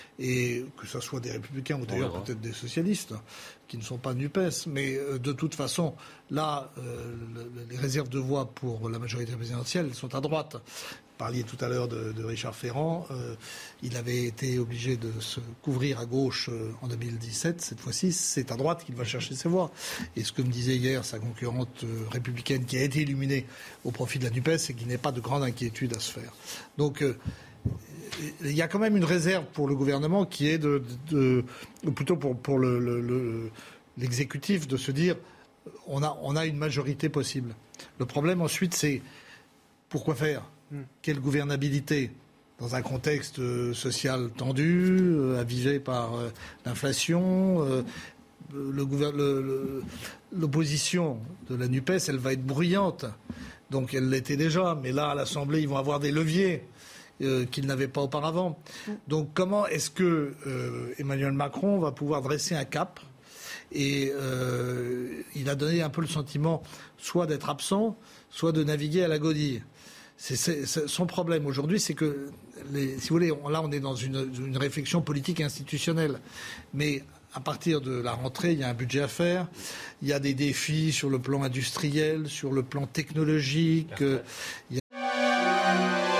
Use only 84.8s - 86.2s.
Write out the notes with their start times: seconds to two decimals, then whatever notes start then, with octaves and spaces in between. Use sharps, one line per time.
84.90 B3 C#5 D5 F#5 G5
85.29 F#3 F4 D#5 G5 F#6
85.80 B4 C5 D5 G#5 A5